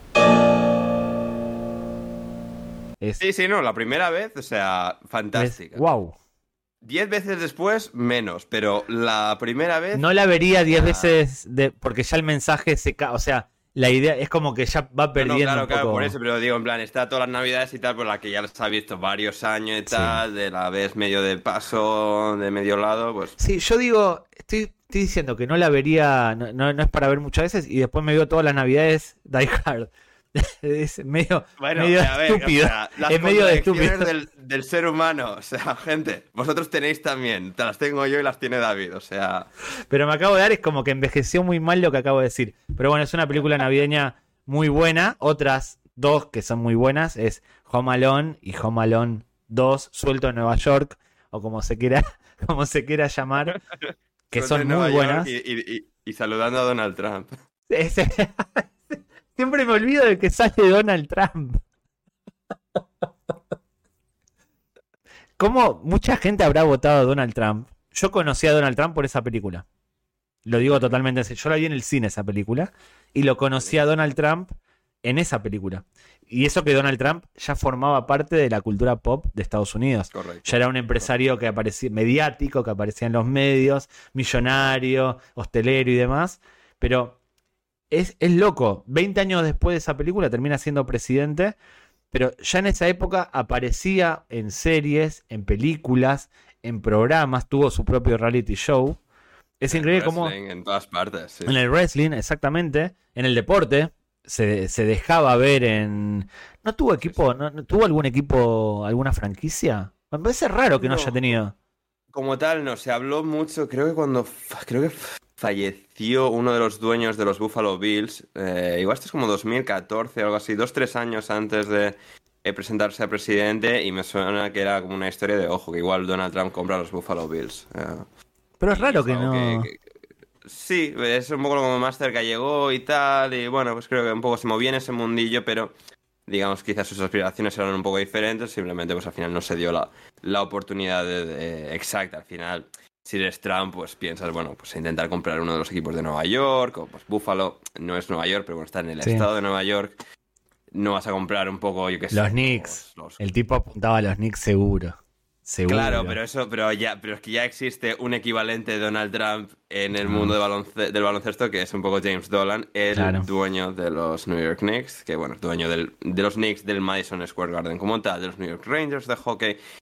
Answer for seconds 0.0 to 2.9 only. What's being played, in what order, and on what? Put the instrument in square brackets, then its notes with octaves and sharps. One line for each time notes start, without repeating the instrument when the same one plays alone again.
[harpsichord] F2 A#2 F3 D4 D#5 G#5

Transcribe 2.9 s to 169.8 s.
sí, sí, no, la primera vez, o sea, fantástica. wow. Diez veces después, menos, pero la primera vez... No la vería diez veces de, porque ya el mensaje se cae, o sea, la idea es como que ya va perdiendo. claro, claro, por eso, pero digo, en plan, está todas las navidades y tal, por la que ya las ha visto varios años y tal, de la vez medio de paso, de medio lado, pues. Sí, yo digo, estoy, estoy diciendo que no la vería, no, no, es para ver muchas veces, y después me veo todas las navidades Die Hard. es medio, estúpido. es medio estúpido. Del, del, ser humano. O sea, gente, vosotros tenéis también. Te las tengo yo y las tiene David. O sea. Pero me acabo de dar, es como que envejeció muy mal lo que acabo de decir. Pero bueno, es una película navideña muy buena. Otras dos que son muy buenas es Home Alone y Home Alone 2, suelto en Nueva York, o como se quiera, como se quiera llamar, que son muy buenas. Y, y, saludando a Donald Trump. Siempre me olvido de que sale Donald Trump. ¿Cómo mucha gente habrá votado a Donald Trump? Yo conocí a Donald Trump por esa película. Lo digo totalmente. Yo la vi en el cine esa película. Y lo conocí a Donald Trump en esa película. Y eso que Donald Trump ya formaba parte de la cultura pop de Estados Unidos. Ya era un empresario que aparecía, mediático, que aparecía en los medios, millonario, hostelero y demás. Pero es, loco. 20 años después de esa película termina siendo presidente, pero ya en esa época aparecía en series, en películas, en programas, tuvo su propio reality show. Es increíble cómo... En todas partes. En el wrestling, exactamente. En el deporte. Se, dejaba ver en... ¿No tuvo equipo? No, ¿Tuvo algún equipo, alguna franquicia? Me parece raro que no, haya tenido. Como tal, no, se habló mucho, creo que cuando... Creo que falleció uno de los dueños de los Buffalo Bills, eh, igual esto es como 2014 o algo así, dos, tres años antes de presentarse a presidente y me suena que era como una historia de, ojo, que igual Donald Trump compra los Buffalo Bills. Eh. Pero es raro que no... sí, es un poco como más cerca llegó y tal, y bueno, pues creo que un poco se movía en ese mundillo, pero digamos quizás sus aspiraciones eran un poco diferentes, simplemente pues al final no se dio la, la oportunidad exacta, al final si eres Trump, pues piensas, bueno, pues intentar comprar uno de los equipos de Nueva York, o pues Buffalo no es Nueva York, pero bueno, está en el estado de Nueva York. No vas a comprar un poco, yo qué sé. Los Knicks. El tipo apuntaba a los Knicks seguro. Seguro. Claro, pero eso, pero ya, pero es que ya existe un equivalente de Donald Trump en el mundo del baloncesto, que es un poco James Dolan, el dueño de los New York Knicks, que bueno, dueño de los Knicks del Madison Square Garden como tal, de los New York Rangers de hockey